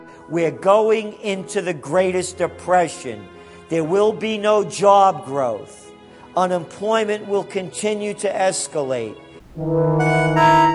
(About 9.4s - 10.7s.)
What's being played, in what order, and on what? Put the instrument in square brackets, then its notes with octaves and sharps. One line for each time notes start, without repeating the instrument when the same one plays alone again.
[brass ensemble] D#3 E3
[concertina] F#5
E4 A#5